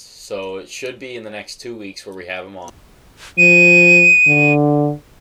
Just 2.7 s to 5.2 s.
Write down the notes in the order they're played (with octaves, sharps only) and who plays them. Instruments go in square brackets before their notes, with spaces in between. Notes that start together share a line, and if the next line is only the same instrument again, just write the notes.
[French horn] F3 [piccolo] D#7
[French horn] D3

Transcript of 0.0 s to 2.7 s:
So it should be in the next two weeks where we have him on.